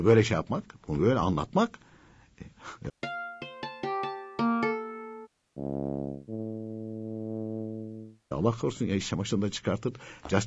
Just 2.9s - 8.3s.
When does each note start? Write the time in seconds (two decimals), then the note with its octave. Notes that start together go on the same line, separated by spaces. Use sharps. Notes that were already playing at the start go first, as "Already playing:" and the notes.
3.03 F5
3.42 C5
3.63 A5
3.83 G4
4.03 A5
4.39 A#3
4.63 A4
5.57 C#2
6.29 A2